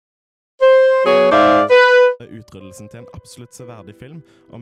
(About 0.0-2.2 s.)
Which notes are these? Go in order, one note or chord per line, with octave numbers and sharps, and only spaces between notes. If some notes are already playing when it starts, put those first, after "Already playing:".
C5
F#3 B3 G#4 C#5
G#2 G#4 C5 D5 E5 F5
B4